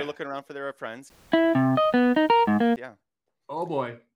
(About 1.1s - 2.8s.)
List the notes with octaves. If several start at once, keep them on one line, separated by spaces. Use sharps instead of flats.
E4
C3
D#5
B3
D#4
A#4
G#2
A#3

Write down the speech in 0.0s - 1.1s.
They're looking around for their friends.